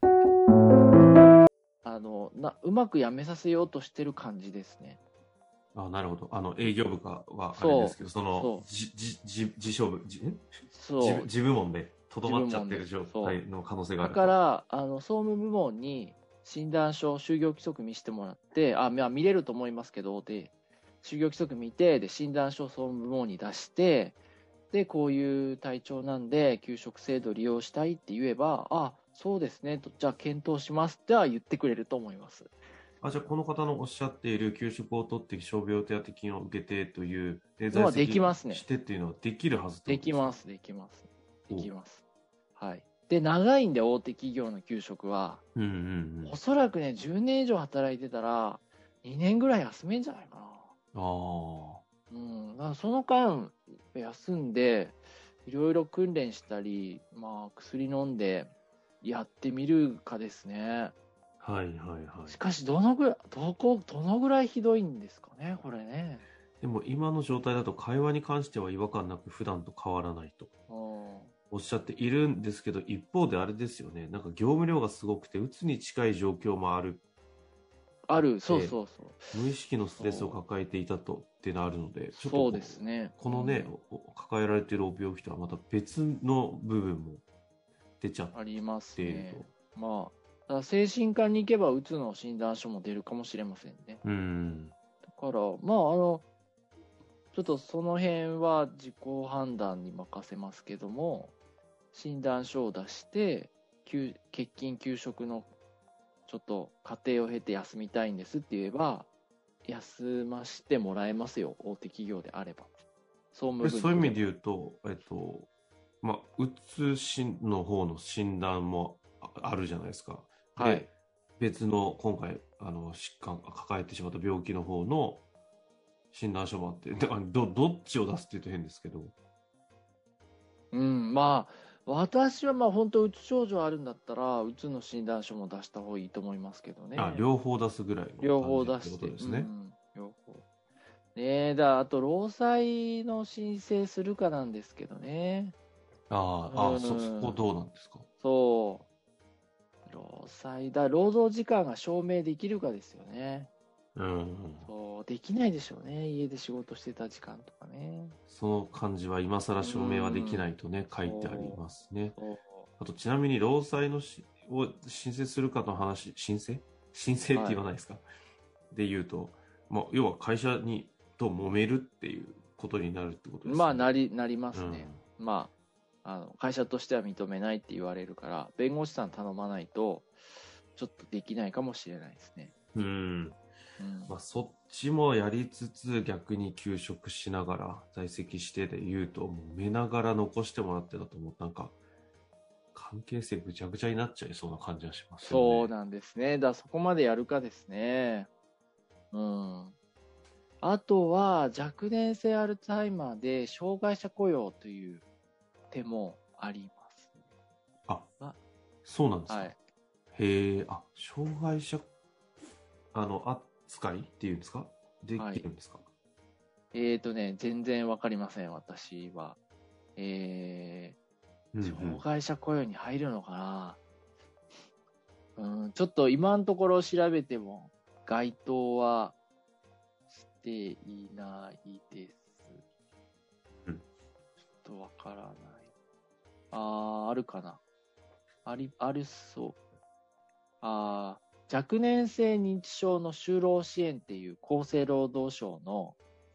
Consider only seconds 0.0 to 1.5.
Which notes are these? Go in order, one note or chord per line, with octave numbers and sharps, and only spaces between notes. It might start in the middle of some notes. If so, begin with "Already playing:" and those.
F#4
F#4
A2
C4
E3
E4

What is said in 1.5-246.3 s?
あの、な、うまくやめさせようとしてる感じですね。あなるほど。あの、営業部かはあそうれですけど、そそのう、じ、じ、じ、自称部、じ、んそう。自自部門でとどまっちゃってる状態の可能性があだる。から、あの、総務部門に診断書、就業規則見せてもらって、あ、まあ見れると思いますけど、で、就業規則見て、で、診断書を総務部門に出して、で、こういう体調なんで、給食制度利用したいって言えば、あ、そうですね、と、じゃあ検討しますっては言ってくれると思います。あ、じゃあこの方のおっしゃっている給食を取って傷病手当金を受けてという、できますねしてっていうのはできるはず。できますす、できます。できおます。はい。で、長いんで、大手企業の給食は。うんうんうん。おそらくね、10年以上働いてたら、2年ぐらい休めんじゃないかな。ああ。うん。だその間、休んで、いろいろ訓練したり、まあ、薬飲んで、やってみるかですね。はいはいはいし。かし、どのぐらい、どこ、どのぐらいひどいんですかね、これね。でも今の状態だと会話に関しては違和感なく普段と変わらないとうん。おっしゃっているんですけど、一方であれですよね。なんか業務量がすごくて、うつに近い状況もある。ある、そうそうそう。無意識のストレスを抱えていたとっていうのがあるので、ちょっとこそうですね。このね、お抱えられているお病気とはまた別の部分も出ちゃっありますね。まあ、精神科に行けば、うつの診断書も出るかもしれませんね。と。うん。だから、まあ、あの、ちょっとその辺は自己判断に任せますけども、診断書を出して、休欠勤休職のちょっと過程を経て休みたいんですって言えば、休ましてもらえますよ、大手企業であれば。そういう意味で言うと、えっと、まあ、うつしの方の診断もああるじゃないですか。ではい。別の今回あの疾患抱えてしまった病気の方の診断書もあってであどどっちを出すって言うと変ですけどうん、まあ、私はまあ本当うつ症状あるんだったら、うつの診断書も出した方がいいと思いますけどね。あ両方出すぐらいの両方出して。ですね。うん、両方。ねえ、だあと、労災の申請するかなんですけどね。あああうんそそこどうなんですか？そう。労災だ、労働時間が証明できるかですよね。うんそう、できないでしょうね。家で仕事してた時間とかね。その感じは今更証明はできないとね書いてありますね。あとちなみに労災のしを申請するかの話申請？申請って言わないですか、で言うと、まあ、要は会社にと揉めるっていうことになるってことですねまあ、なり、なりますうんね。まあ、あの、会社としては認めないって言われるから、弁護士さん頼まないと、ちょっとできないかもしれないですね。うんうん。まあ、そっちもやりつつ逆に休職しながら在籍してで言うと、もうめながら残してもらってたと思う。なんか、関係性ぐちゃぐちゃになっちゃいそうな感じがしますよね。そうなんですね。だそこまでやるかですね。うん。あとは、若年性アルツハイマーで障害者雇用という手もあります。ああ、そうなんですか。はい。へえ、あ、障害者、あの、扱いっていうんですか？できるんですか、えーとね、全然わかりません、私は。えうんー、うん障害者雇用に入るのかな、うん、ちょっと今のところ調べても、該当はしていないです。うんちょっとわからない。あー、あるかな。あり、あるそう。あー、若年性認知症の就労支援っていう厚生労働省の、